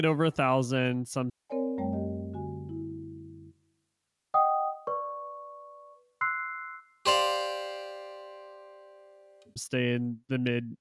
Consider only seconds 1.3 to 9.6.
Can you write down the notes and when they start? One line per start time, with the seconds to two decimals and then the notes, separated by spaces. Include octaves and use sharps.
1.50 C4 A#4 C#5 D5 G#5
1.78 F#2 G3 A3 C#5 G5 A5
1.93 G4 D#5
2.34 D3 F#4 G#5
2.69 E4
4.34 D#5 F#5 G5 D#6
4.87 B4 D5 C#6
6.21 C6 E6 F#6 C7
7.06 G4 C5 D5 F5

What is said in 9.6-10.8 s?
stay in the mid